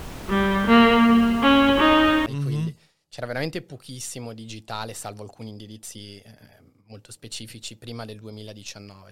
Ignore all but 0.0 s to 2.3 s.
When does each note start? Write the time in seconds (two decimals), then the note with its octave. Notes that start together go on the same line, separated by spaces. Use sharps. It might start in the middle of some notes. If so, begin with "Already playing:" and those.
0.29 G3
0.67 A#3
1.42 C#4
1.80 D#4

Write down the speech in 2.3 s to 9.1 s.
in cui Mhm. c'era veramente pochissimo digitale, salvo alcuni indirizzi eh, molto specifici prima del 2019.